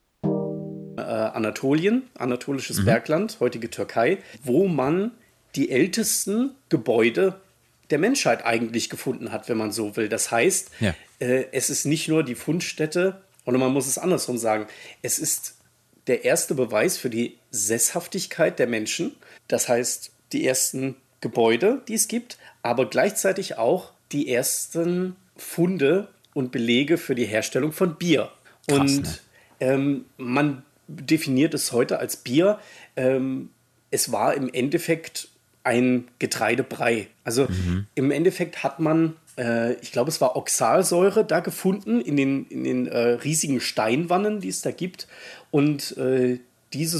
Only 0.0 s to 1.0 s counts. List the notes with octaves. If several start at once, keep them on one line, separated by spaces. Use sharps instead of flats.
D#3 G3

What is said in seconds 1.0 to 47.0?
äh, Anatolien, anatolisches Bergland, heutige Türkei, wo man die ältesten Gebäude der Menschheit eigentlich gefunden hat, wenn man so will. Das heißt, Ja. äh, es ist nicht nur die Fundstätte, oder man muss es andersrum sagen, es ist der erste Beweis für die Sesshaftigkeit der Menschen. Das heißt, die ersten Gebäude, die es gibt, aber gleichzeitig auch die ersten Funde und Belege für die Herstellung von Bier. Krass, und ne? ähm, man definiert es heute als Bier. Ähm, es war im Endeffekt ein Getreidebrei. Also im Endeffekt hat man, äh, ich glaube, es war Oxalsäure da gefunden in den, in den äh, riesigen Steinwannen, die es da gibt. Und äh, diese